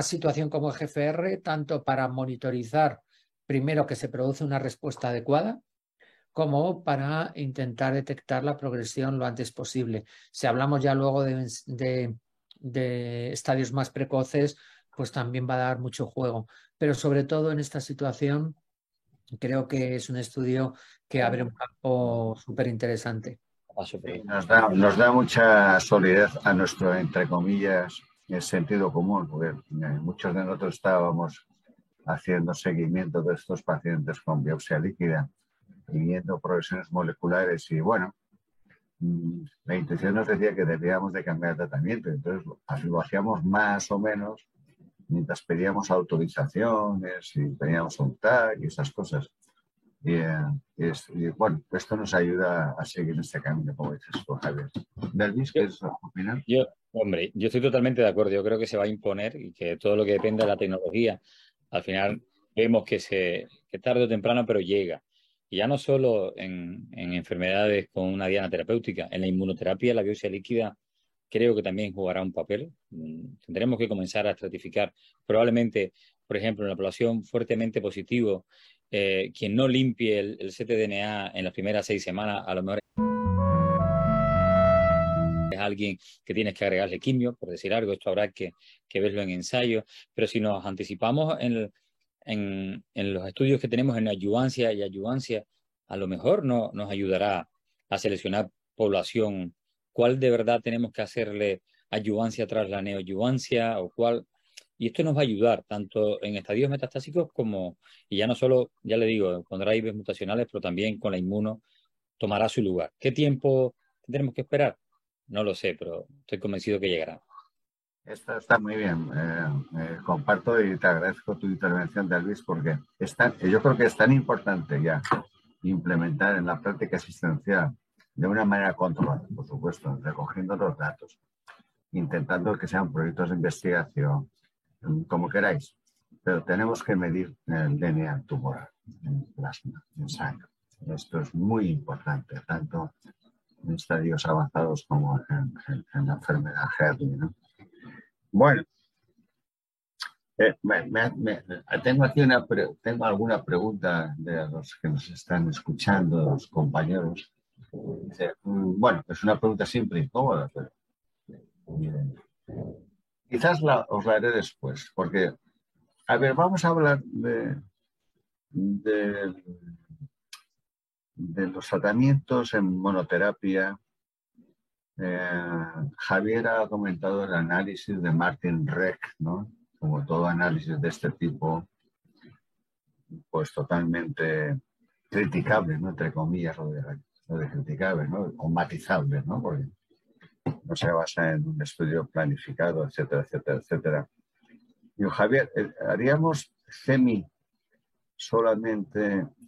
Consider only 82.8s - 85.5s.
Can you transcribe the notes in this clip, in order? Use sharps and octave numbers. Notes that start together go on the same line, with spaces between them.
A3 B4
F#2
C#5
E3
F#1 E5
A3
F#2
E1
E2
E3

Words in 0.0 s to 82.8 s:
situación como GFR, tanto para monitorizar primero que se produce una respuesta adecuada, como para intentar detectar la progresión lo antes posible. Si hablamos ya luego de de estadios más precoces, pues también va a dar mucho juego. Pero sobre todo en esta situación, creo que es un estudio que abre un campo súper interesante. Nos, da, nos da mucha solidez a nuestro, entre comillas, el sentido común, porque eh, muchos de nosotros estábamos haciendo seguimiento de estos pacientes con biopsia líquida y viendo progresiones moleculares y bueno, Mm, la intuición nos decía que debíamos de cambiar tratamiento, entonces lo hacíamos más o menos mientras pedíamos autorizaciones y pedíamos un tag y esas cosas. Eh, y, bueno, esto nos ayuda a seguir este camino, como dices tú, Javier. Delvis, ¿qué es opinar? Yo, hombre, yo estoy totalmente de acuerdo. Yo creo que se va a imponer y que todo lo que depende de la tecnología, al final vemos que, se, que tarde o temprano, pero llega. Y ya no solo en, enfermedades con una diana terapéutica, en la inmunoterapia la biopsia líquida creo que también jugará un papel. Mm, tendremos que comenzar a estratificar. Probablemente, por ejemplo, en la población fuertemente positivo, eh, quien no limpie el, el, ctDNA en las primeras seis semanas, a lo mejor